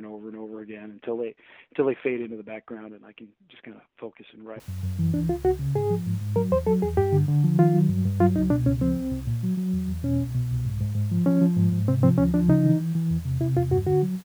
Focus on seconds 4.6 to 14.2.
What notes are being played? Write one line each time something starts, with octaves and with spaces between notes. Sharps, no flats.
F#2
F#2
E3
C#2 D4
C#2 F4
C#2 F#4
C#3
G#2 G#4
F3
G#2
G#2
F#3 A#4
E2 C5
F#3 A4
E2 G#4
G2 G4
D3
D3
F3
D#3 F4
F#3
G2
G2
F#3 F4
C#2 D#4
B2 D4
C#2 C#4
F3 C4
C2
C2
A#2
F#3
F#3
E2
E2
B2 C#4
C2
B2
C2
G#2
G#2
G#2
F3
F3 C#4
F3
G#2
G#2
C3 C4
F3 C4
D2 C#4
F3 D4
C#3 D#4
E3
E3
E3
E2
C3
C3 E4
E2 F4
G2 F#4
D3 F#4
F#3